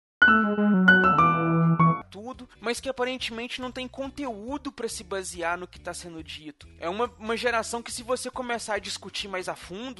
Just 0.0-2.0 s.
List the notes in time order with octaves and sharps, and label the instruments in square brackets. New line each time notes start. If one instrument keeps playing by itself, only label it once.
[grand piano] F#6
[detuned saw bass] A3 [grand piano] E6
[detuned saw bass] G#3
G#3
F#3
[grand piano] F#6
E6
[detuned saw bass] D3
[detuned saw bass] E3 [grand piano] D6
[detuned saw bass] E3 [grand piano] C#6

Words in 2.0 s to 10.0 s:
tudo, mas que aparentemente não tem conteúdo para se basear no que está sendo dito. É uma, uma geração que, se você começar a discutir mais a fundo,